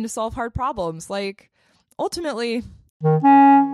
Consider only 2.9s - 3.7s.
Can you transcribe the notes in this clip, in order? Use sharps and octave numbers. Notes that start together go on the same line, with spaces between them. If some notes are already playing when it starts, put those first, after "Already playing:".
D#3
C#4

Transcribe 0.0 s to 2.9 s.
to solve hard problems. Like ultimately.